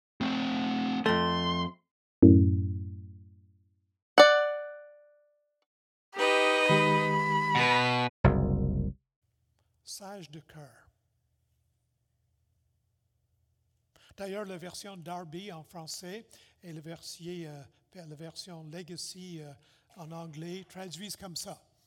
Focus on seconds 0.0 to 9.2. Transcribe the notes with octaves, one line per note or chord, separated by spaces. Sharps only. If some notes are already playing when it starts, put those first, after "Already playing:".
A3 C4
F2 A3 C6
F#2 A2
D5 F#5
D#4 G4 B4 D#5
D#3 G#3 G4 B5
B2 B4
F#1 C2